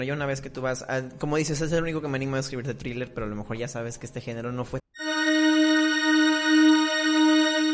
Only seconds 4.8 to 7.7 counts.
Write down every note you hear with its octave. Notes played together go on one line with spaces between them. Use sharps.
D#4 F#6 A#6